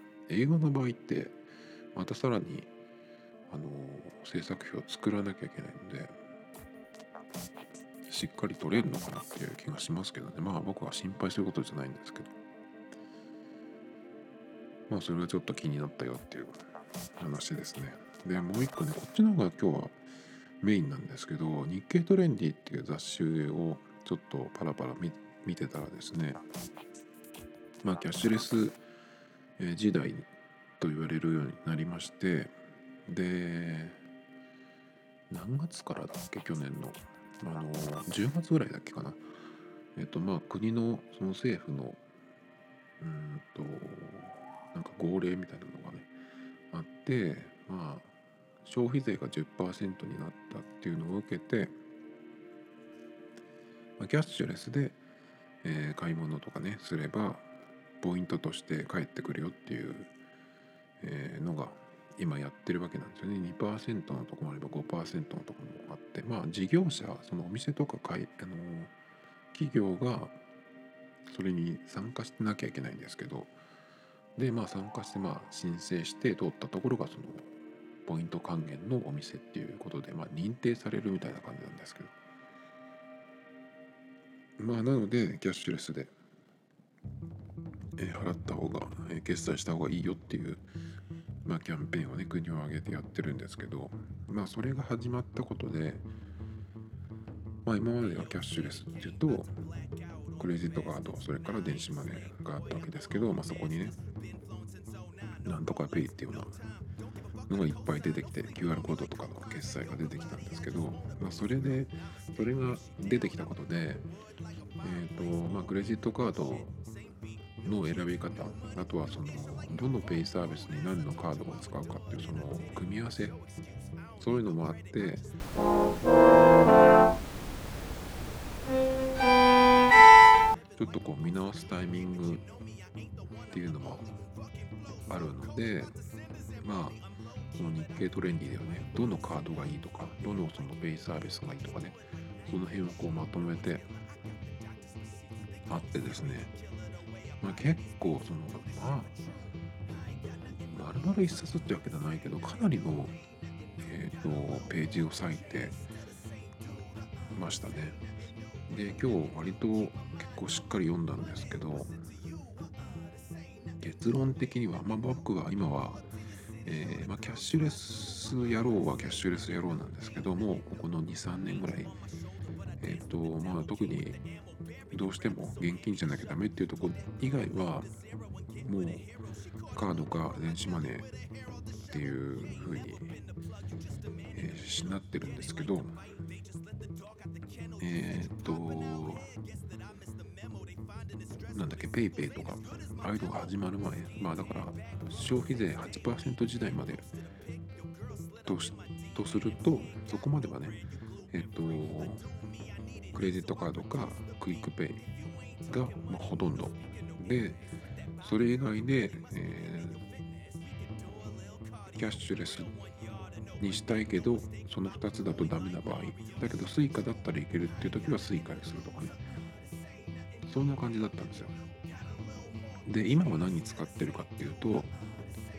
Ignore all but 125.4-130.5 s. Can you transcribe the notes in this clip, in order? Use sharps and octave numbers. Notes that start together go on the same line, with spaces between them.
A#1 F3 G#3
E2 A#2 E3 A#3 C5
D3 F3 A3 C4
C4
B3 G5
A4 G5 B5